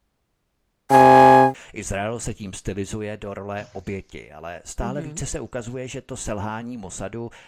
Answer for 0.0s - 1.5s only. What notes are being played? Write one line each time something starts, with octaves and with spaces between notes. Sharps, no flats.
C3 G#5